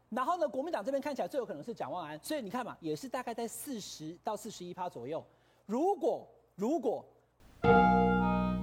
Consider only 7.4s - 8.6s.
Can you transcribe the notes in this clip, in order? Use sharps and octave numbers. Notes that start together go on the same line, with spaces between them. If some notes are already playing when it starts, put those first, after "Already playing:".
B1 A#4 F5 G#5
D#4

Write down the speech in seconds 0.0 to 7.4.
然后呢，国民党这边看起来最有可能是蒋万安，所以你看嘛，也是大概在四十到四十一趴左右。如果如果